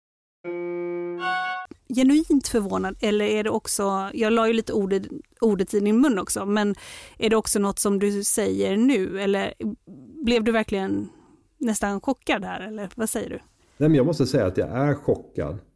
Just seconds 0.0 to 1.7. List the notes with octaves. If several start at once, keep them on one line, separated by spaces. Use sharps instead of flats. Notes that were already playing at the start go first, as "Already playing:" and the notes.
F3
C#5 F#5